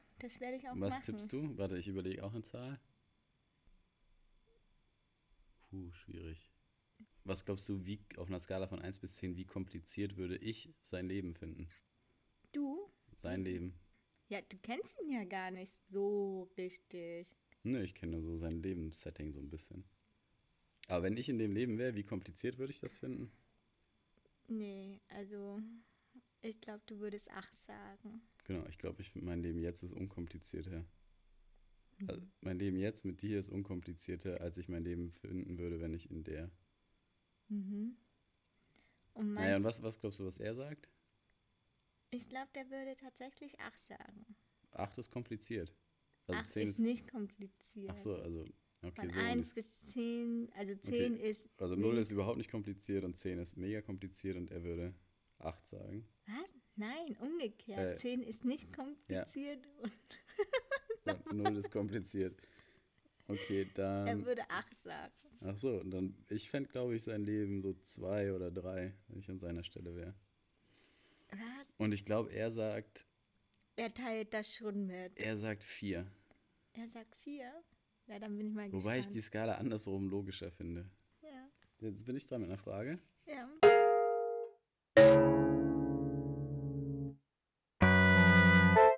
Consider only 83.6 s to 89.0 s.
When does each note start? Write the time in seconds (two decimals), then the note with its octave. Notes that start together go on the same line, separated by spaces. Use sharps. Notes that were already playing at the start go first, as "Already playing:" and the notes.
83.63 G#4 A#4 F5
84.97 D2 C#3 E4 C#5
87.82 F#2 B4
88.13 F3
88.76 A4 C5 E5